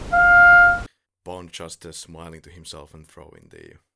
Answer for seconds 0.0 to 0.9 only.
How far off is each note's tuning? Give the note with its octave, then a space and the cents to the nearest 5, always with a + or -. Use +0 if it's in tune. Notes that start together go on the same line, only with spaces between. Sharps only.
F5 +10